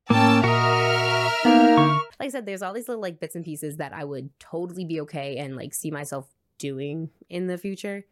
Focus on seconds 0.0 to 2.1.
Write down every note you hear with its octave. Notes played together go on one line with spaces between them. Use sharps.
A2 A#3 C#4 G5 A5 E6
A#2 F#4 A#4 D#5 E5 F6
A#3 B3 D#4
D3 C#6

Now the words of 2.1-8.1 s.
Like I said, there's all these little like bits and pieces that I would totally be okay and like see myself doing in the future.